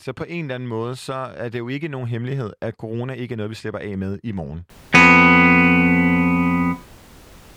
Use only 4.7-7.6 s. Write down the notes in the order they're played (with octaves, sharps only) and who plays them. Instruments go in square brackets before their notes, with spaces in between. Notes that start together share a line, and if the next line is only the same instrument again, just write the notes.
[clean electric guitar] F2 B3